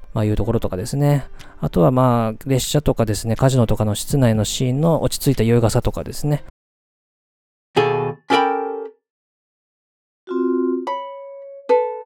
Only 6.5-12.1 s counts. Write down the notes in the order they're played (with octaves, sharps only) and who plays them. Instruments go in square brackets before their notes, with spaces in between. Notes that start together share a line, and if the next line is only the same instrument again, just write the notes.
[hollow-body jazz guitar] D#2 B2 G#4 A4
C#4 G4 A4 A#4 G5 B5
[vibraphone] C4 F4 F#4
[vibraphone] C#5 [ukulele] B5
[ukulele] A4 B4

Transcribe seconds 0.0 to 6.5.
まあ、いうところとかですね。あとはまあ列車とかですね、カジノとかの室内のシーンの落ち着いた優雅さとかですね。